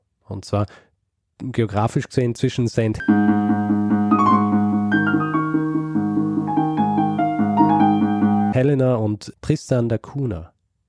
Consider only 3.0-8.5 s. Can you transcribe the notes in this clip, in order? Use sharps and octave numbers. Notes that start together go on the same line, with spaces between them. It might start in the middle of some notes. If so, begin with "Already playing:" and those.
Already playing: G6
G#2
G#2
G#2
G#2
G#2
G#2 D#6
C#6
C6
G#2 C#6
G#2
G#2
D#3 G6
F6
D#3
D#6
D#3 C#6
D#3
D#3
G#2
D#3
D#3
G#5
D#3 G5
G#2 G#5
D#3 G5
D#3 F5
G#2
D#3 A#5
G#5
G#2 G5
G#2
G#2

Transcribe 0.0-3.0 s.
Und zwar geografisch gesehen zwischen St.